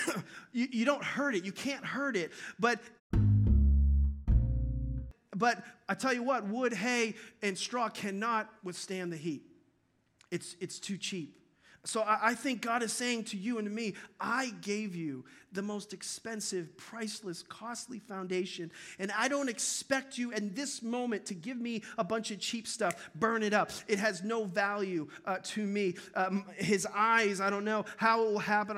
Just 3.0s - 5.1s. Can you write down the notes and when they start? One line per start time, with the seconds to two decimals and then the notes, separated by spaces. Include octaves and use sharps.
3.13 G#1
3.47 C#2
4.28 A#1 C3